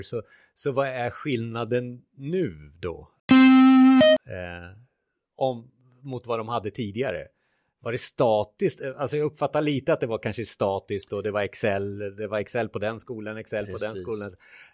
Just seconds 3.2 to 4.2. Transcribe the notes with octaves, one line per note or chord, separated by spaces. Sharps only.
C4
D#5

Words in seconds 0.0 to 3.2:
Så, så vad är skillnaden nu då?